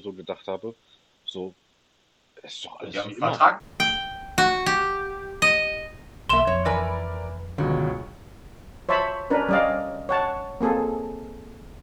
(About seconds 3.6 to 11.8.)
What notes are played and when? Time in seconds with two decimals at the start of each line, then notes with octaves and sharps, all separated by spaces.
3.80 G5
4.38 F#4
4.66 G4
5.42 D#5
6.29 B1 E2 A#3 E5 C6 E7
6.47 F2 C#5
6.65 E3 A#4 B4 D5 G#5
7.58 C#2 G2 B2 D3 D#3 F#3
8.89 C5 C#5 E5 A5 B5
9.30 C#4 D4 A#4 B4
9.49 G3 C#4 D5 D#5 F5
10.09 C#5 F#5 A5
10.61 A#3 C4 G#4 A4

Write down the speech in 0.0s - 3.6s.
so gedacht habe, so, es ist doch alles ja, wie immer. Vertrag